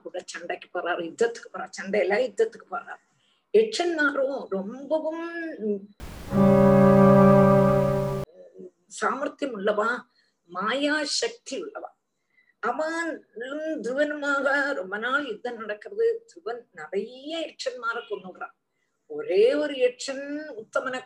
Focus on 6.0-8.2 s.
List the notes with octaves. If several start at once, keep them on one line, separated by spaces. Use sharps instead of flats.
C#3 G3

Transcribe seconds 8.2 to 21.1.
சாமர்த்தியம் உள்ளவா மாயா சக்தி உள்ளவா. அவன் துருவனுமாக ரொம்ப நாள் யுத்தம் நடக்கிறது. துருவன் நிறைய யட்சன்மாரை கொண்டுடுறான் ஒரே ஒரு யட்சன் உத்தமனை